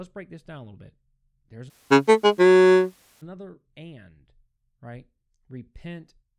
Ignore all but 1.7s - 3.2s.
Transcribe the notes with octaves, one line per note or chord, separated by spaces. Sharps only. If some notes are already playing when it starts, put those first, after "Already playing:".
C#3
A3
G#3
F#3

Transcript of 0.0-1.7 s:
let's break this down a little bit. There's